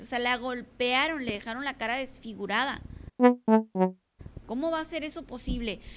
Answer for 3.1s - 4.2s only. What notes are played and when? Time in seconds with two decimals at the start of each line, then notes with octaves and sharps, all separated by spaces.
3.20 B3
3.48 A3
3.76 F#3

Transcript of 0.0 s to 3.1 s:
O sea, la golpearon, le dejaron la cara desfigurada.